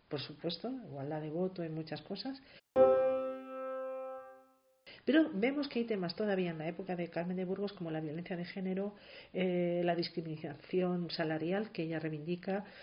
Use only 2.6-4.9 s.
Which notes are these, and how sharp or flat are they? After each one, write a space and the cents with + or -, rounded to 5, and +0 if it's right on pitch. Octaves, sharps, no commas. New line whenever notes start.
C4 +0 G4 +0